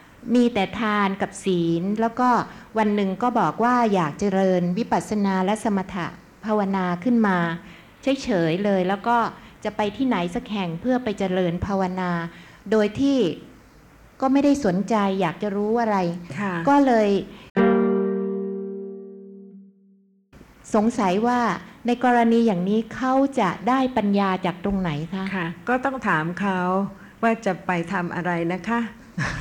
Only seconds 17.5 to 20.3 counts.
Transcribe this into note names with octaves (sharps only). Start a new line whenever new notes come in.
G3 A#3